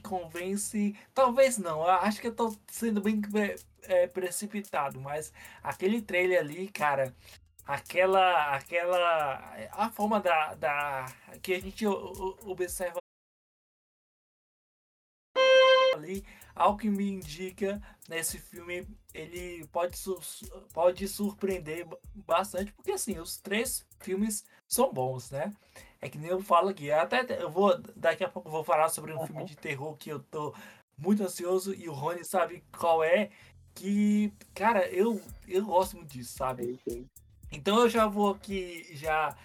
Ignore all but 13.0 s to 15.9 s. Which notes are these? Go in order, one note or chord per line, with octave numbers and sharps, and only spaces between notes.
C5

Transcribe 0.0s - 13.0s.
convence. Talvez não, acho que eu tô sendo bem é, precipitado, mas aquele trailer ali, cara, aquela aquela a forma da, da que a gente observa